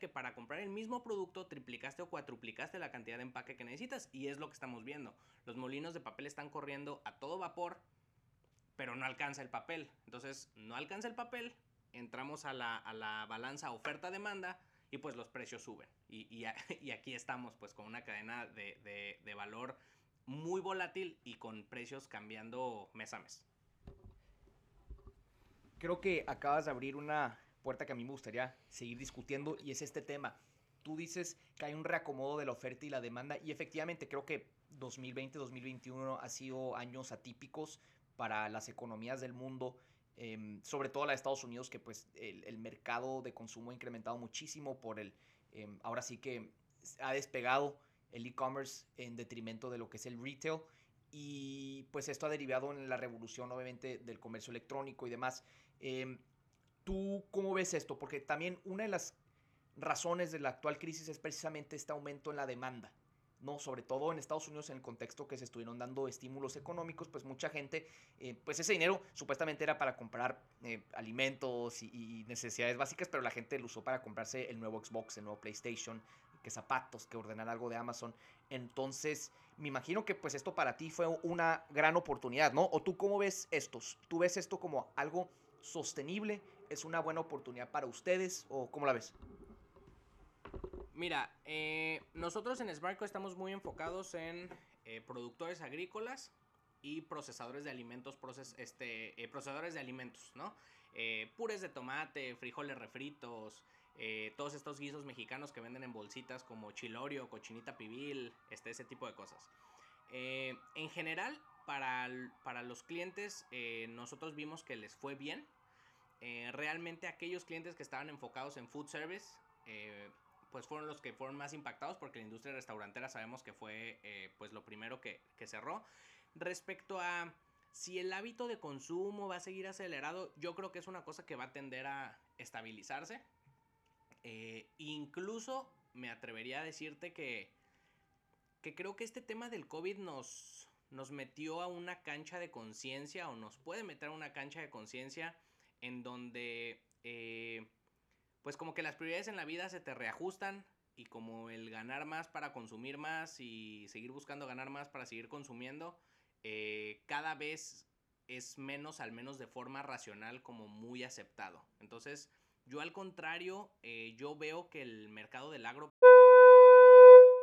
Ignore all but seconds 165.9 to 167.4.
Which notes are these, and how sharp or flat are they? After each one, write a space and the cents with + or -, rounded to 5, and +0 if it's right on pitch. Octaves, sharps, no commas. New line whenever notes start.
B4 +25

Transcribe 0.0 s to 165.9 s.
que para comprar el mismo producto triplicaste o cuatruplicaste la cantidad de empaque que necesitas y es lo que estamos viendo. Los molinos de papel están corriendo a todo vapor, pero no alcanza el papel. Entonces no alcanza el papel, entramos a la, balanza oferta-demanda y pues los precios suben. Y, aquí estamos pues con una cadena de, de valor muy volátil y con precios cambiando mes a mes creo que acabas de abrir una puerta que a mí me gustaría seguir discutiendo y es este tema. Tú dices que hay un reacomodo de la oferta y la demanda y efectivamente creo que 2020-2021 ha sido años atípicos para las economías del mundo, em, sobre todo la de Estados Unidos, que pues el, mercado de consumo ha incrementado muchísimo por el, em, ahora sí que ha despegado el e-commerce en detrimento de lo que es el retail y pues esto ha derivado en la revolución obviamente del comercio electrónico y demás. Em, ¿Tú cómo ves esto? Porque también una de las razones de la actual crisis es precisamente este aumento en la demanda. ¿No? Sobre todo en Estados Unidos, en el contexto que se estuvieron dando estímulos económicos, pues mucha gente, eh, pues ese dinero supuestamente era para comprar eh, alimentos y, necesidades básicas, pero la gente lo usó para comprarse el nuevo Xbox, el nuevo PlayStation, que zapatos, que ordenar algo de Amazon. Entonces, me imagino que pues esto para ti fue una gran oportunidad, ¿no? ¿O tú cómo ves estos? ¿Tú ves esto como algo sostenible? ¿Es una buena oportunidad para ustedes o cómo la ves? Mira, eh, nosotros en Smartco estamos muy enfocados en eh, productores agrícolas y procesadores de alimentos, este, eh, procesadores de alimentos, ¿no? pures de tomate, frijoles refritos, todos estos guisos mexicanos que venden en bolsitas como chilorio, cochinita pibil, este, ese tipo de cosas. en general, para, para los clientes, nosotros vimos que les fue bien. realmente aquellos clientes que estaban enfocados en food service, pues fueron los que fueron más impactados porque la industria restaurantera sabemos que fue eh, pues lo primero que, cerró. Respecto a si el hábito de consumo va a seguir acelerado, yo creo que es una cosa que va a tender a estabilizarse. Eh, incluso me atrevería a decirte que, que creo que este tema del COVID nos, nos metió a una cancha de conciencia o nos puede meter a una cancha de conciencia en donde eh, pues como que las prioridades en la vida se te reajustan y como el ganar más para consumir más y seguir buscando ganar más para seguir consumiendo, eh, cada vez es menos, al menos de forma racional, como muy aceptado. Entonces, yo al contrario, eh, yo veo que el mercado del agro,